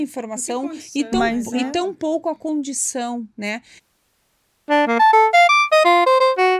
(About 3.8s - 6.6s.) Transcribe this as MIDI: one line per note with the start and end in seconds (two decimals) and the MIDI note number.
4.70 4.85 62
4.87 4.97 58
4.99 5.11 81
5.13 5.27 69
5.34 5.47 77
5.49 5.64 86
5.72 5.84 75
5.85 6.03 65
6.06 6.20 72
6.20 6.32 72
6.38 6.56 66